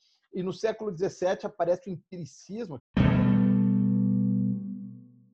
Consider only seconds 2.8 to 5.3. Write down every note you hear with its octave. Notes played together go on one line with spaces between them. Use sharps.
B2 G3 A3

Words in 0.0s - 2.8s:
E no século XVII aparece o empiricismo,